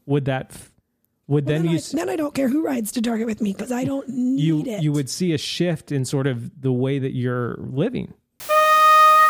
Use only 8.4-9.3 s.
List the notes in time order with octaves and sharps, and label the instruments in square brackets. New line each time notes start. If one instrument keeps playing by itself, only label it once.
[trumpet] D#5